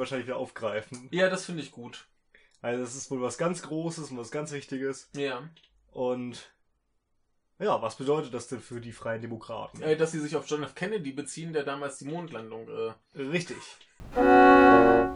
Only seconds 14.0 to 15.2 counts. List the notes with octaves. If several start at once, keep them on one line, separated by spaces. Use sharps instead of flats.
B3 C#4 F#4
A#2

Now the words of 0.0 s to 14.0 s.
wahrscheinlich wieder aufgreifen. Ja, das finde ich gut. Also das ist wohl was ganz Großes und was ganz Wichtiges. Ja. Und ja, was bedeutet das denn für die Freien Demokraten? Äh, dass sie sich auf John F. Kennedy beziehen, der damals die Mondlandung äh, Richtig.